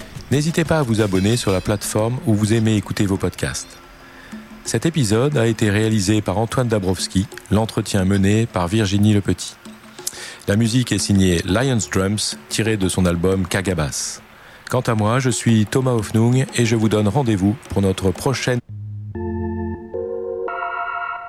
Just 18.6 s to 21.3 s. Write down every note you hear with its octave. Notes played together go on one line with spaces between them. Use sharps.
G#2
F2 A3 F4 A5
F#4 A#4 C5
F5 A#5 B5 C#6 E6 F6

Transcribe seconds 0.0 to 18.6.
N'hésitez pas à vous abonner sur la plateforme où vous aimez écouter vos podcasts. Cet épisode a été réalisé par Antoine Dabrowski, l'entretien mené par Virginie Le Petit. La musique est signée Lions Drums, tirée de son album Kagabas. Quant à moi, je suis Thomas Hoffnung et je vous donne rendez-vous pour notre prochaine